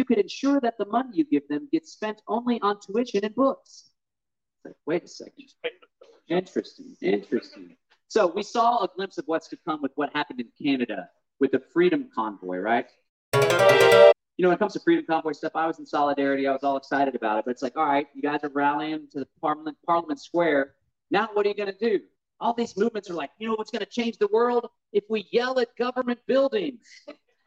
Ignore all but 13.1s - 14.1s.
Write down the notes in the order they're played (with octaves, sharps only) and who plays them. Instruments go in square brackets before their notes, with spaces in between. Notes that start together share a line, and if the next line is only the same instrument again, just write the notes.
[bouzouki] C#3
E3
F3
[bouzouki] G3 [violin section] G4
[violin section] A#4 E5
[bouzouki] C#3
F3
G3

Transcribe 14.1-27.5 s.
You know, when it comes to Freedom Convoy stuff, I was in solidarity. I was all excited about it. But it's like, all right, you guys are rallying to the Parliament, Parliament Square. Now, what are you going to do? All these movements are like, you know what's going to change the world? If we yell at government buildings.